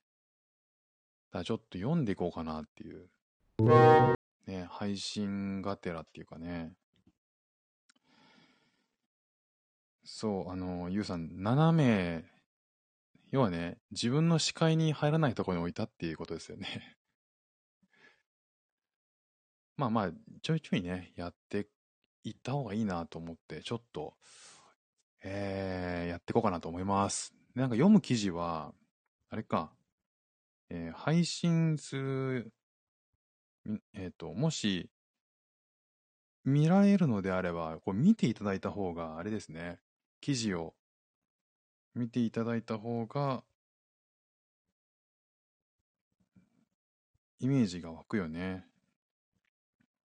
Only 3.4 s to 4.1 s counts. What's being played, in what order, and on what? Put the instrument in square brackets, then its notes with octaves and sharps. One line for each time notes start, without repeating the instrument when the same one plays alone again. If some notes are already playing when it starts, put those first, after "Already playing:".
[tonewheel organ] A2
[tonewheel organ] B2 [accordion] D#3
[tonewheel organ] B2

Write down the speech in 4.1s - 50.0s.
ね、配信がてらっていうかね。そう、あの、ゆうさん、斜め、要はね、自分の視界に入らないところに置いたっていうことですよね。まあまあ、ちょいちょいね、やっていった方がいいなと思って、ちょっと、えー、やっていこうかなと思います。なんか読む記事は、あれか、えー配信する、えっ、と、もし、見られるのであれば、こう見ていただいた方が、あれですね、記事を見ていただいた方が、イメージが湧くよね。